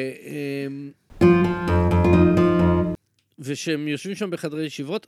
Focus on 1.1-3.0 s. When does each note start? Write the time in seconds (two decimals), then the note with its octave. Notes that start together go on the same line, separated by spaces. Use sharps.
1.21 F3 F4
1.44 F3
1.68 F2
1.91 F2
2.04 F4
2.13 F3 D#4
2.37 F3
2.59 F2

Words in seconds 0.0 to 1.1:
אה,